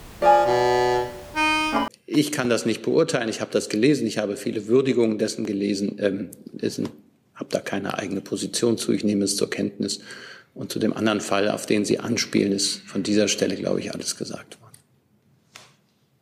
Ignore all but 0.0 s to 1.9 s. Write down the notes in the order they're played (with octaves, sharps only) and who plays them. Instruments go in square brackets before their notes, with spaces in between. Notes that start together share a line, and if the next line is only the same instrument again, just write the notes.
[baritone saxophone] F3 [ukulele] D5 G#5
[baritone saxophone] B2
D#4
[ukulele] C#4 D4 B5